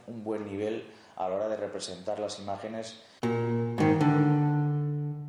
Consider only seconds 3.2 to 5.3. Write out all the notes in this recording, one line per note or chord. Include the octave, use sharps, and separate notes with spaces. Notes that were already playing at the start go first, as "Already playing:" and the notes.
A#2
G#2 D#3
D3